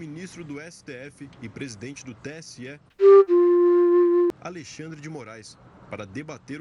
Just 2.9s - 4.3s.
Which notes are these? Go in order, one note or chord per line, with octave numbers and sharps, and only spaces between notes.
G4
F4